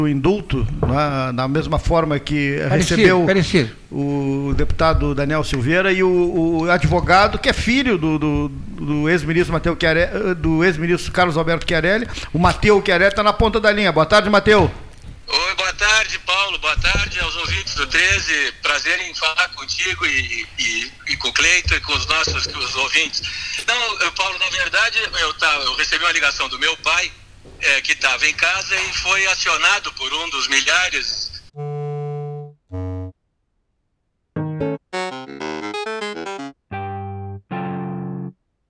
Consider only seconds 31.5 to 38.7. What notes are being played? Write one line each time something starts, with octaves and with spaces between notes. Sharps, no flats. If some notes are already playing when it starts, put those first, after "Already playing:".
D3
F#2
D#3
A3 C#4 A4
F#3
C3
C#2
D#2
G#2
G#4
A3
G#3
E2
G3
C#3
G2 G4 G5
C#3 F#3 F4 A4 G5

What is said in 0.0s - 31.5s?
o indulto na, na mesma forma que parecido, recebeu parecido. o deputado Daniel Silveira e o, o advogado, que é filho do, do, do ex-ministro Mateu do ex-ministro Carlos Alberto Chiarelli. O Mateu Chiarelli está na ponta da linha. Boa tarde, Mateu. Oi, boa tarde, Paulo. Boa tarde aos ouvintes do 13. Prazer em falar contigo e, e, e com o Cleito e com os nossos os ouvintes. Não, Paulo, na verdade, eu, tá, eu recebi uma ligação do meu pai, é, que estava em casa e foi acionado por um dos milhares